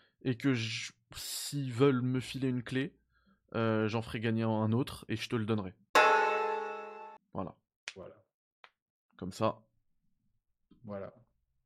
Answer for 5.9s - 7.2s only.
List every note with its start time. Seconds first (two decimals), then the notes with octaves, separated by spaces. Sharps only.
5.95 G#3 F#4 G#4 A4